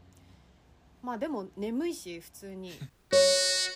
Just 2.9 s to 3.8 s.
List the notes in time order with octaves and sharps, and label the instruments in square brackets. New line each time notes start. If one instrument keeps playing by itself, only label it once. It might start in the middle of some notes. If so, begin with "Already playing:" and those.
[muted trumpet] F#4 [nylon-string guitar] C#5